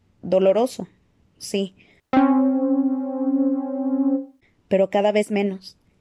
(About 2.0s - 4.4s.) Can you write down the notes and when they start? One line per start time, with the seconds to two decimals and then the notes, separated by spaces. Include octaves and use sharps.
2.13 C4 C#4